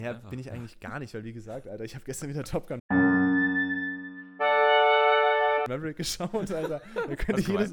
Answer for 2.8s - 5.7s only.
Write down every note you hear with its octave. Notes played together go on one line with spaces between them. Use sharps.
F#2 A6
A4 D5 F#5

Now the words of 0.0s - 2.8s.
Naja, einfach. bin ich eigentlich gar nicht, weil wie gesagt, Alter, ich habe gestern wieder Top Gun